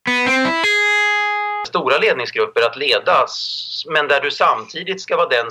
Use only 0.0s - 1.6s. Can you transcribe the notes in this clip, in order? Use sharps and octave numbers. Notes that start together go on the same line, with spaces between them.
B3
C4
E4
G#4